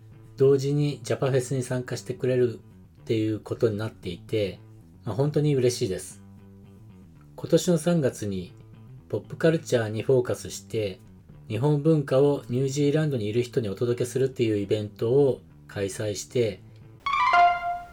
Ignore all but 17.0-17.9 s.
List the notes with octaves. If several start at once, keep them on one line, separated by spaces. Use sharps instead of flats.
C#6
D6
B5
C6
F5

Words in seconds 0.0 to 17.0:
同時にジャパフェスに参加してくれるっていうことになっていて、まあ、本当に嬉しいです。今年の3月に ポップカルチャーにフォーカスして日本文化をニュージーランドにいる人にお届けするっていうイベントを開催して、